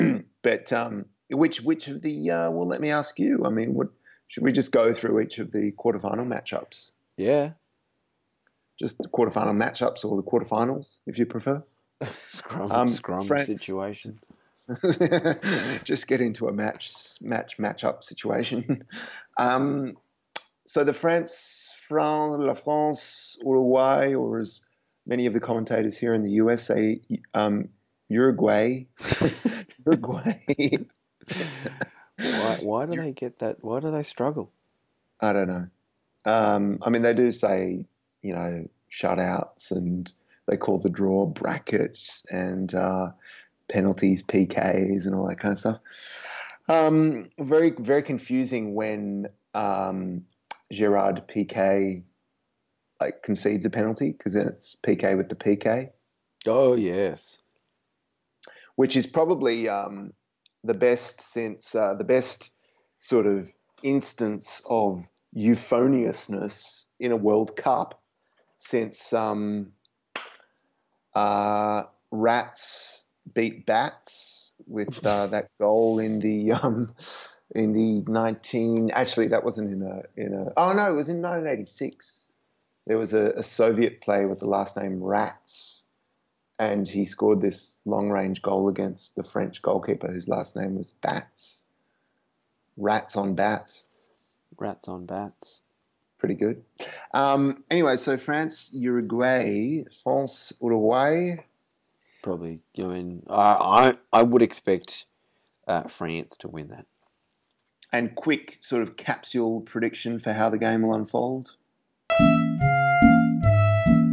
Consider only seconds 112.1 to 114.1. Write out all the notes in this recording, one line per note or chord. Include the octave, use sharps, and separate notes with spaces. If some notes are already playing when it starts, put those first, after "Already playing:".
Already playing: E5
E3 A#3 C#4
C#3 F5
E3 A#3 C#4
G#2 E5
E3 A#3 C#4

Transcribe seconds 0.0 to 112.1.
but um, which which of the? Uh, well, let me ask you. I mean, what should we just go through each of the quarterfinal matchups? Yeah. Just the quarterfinal matchups or the quarterfinals, if you prefer. scrum Um, scrum France- situation. just get into a match match matchup situation. Um, so the France, France, La France, Uruguay, or as many of the commentators here in the US say, um, Uruguay. Uruguay. Why, why do they get that? Why do they struggle? I don't know. Um, I mean, they do say, you know, shutouts and they call the draw brackets and uh, penalties, PKs, and all that kind of stuff. Um, very, very confusing when um, Gerard Piqué like concedes a penalty because then it's PK with the PK, Oh yes. which is probably um, the best since uh, the best sort of instance of euphoniousness in a World Cup since um, uh, Rats beat Bats with uh, that goal in the um, in the nineteen. Actually, that wasn't in a in a. Oh no, it was in nineteen eighty six. There was a, a Soviet player with the last name Rats, and he scored this long range goal against the French goalkeeper whose last name was Bats. Rats on bats Rats on bats. pretty good. Um, anyway, so France, Uruguay, France, Uruguay. Probably. I mean, I I, I would expect uh, France to win that. And quick sort of capsule prediction for how the game will unfold,